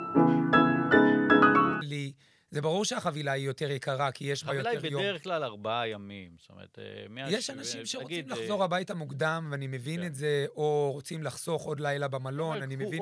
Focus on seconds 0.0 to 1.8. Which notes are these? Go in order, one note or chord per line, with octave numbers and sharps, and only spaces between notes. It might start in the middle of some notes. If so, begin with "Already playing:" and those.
Already playing: E6
C#3 E3 B3
C#3 E3 B3 E6 G#6
C#3 G#3 B3 D#4 F#6 A6
C#3 G#3 B3 D#4 E6 G#6
D#6 F#6
C#6 E6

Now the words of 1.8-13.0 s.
לי... זה ברור שהחבילה היא יותר יקרה, כי יש בה יותר יום. חבילה היא בדרך כלל ארבעה ימים. זאת אומרת, אה, יש אנשים שרוצים תגיד, לחזור הביתה מוקדם, ואני מבין כן. את זה, או רוצים לחסוך עוד לילה במלון, אני מבין